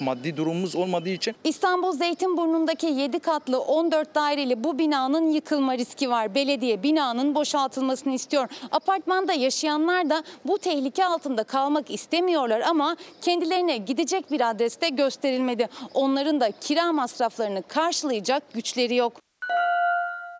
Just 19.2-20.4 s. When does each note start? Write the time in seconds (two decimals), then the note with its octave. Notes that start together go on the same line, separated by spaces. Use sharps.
19.42 F#6
19.50 F5
19.57 F6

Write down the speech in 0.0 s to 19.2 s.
Maddi durumumuz olmadığı için. İstanbul Zeytinburnu'ndaki 7 katlı 14 daireli bu binanın yıkılma riski var. Belediye binanın boşaltılmasını istiyor. Apartmanda yaşayanlar da bu tehlike altında kalmak istemiyorlar ama kendilerine gidecek bir adreste gösterilmedi. Onların da kira masraflarını karşılayacak güçleri yok.